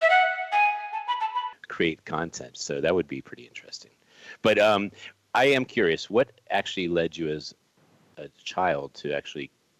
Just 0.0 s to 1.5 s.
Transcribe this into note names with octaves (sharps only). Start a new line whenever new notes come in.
E5
F#5
G#5
A5
B5
A5
B5